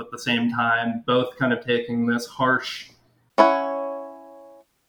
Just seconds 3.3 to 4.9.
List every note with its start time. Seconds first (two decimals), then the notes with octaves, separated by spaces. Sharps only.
3.38 C#4 E4 C#5 F#5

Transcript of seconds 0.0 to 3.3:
at the same time, both kind of taking this harsh